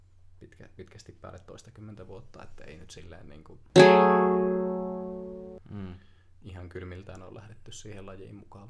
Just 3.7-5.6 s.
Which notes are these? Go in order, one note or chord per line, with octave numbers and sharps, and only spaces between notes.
F#3 A3 G#4